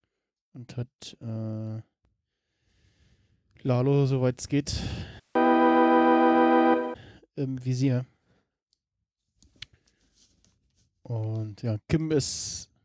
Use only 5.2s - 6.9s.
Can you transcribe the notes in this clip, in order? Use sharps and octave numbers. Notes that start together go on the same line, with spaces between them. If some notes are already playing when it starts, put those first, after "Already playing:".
B3 E4 G4 B4 D#5 G5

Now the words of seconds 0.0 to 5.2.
Und hat äh, Lalo, soweit es geht,